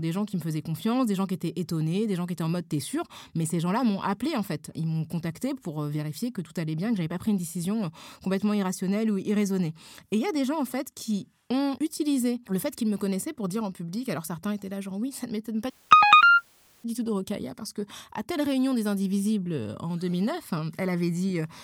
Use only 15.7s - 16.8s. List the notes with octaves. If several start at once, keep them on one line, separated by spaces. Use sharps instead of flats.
D#6
G#5
D#6
F6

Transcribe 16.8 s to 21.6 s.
du tout de Rokhaya parce que à telle réunion des Indivisibles euh, en 2009, hein, elle avait dit euh,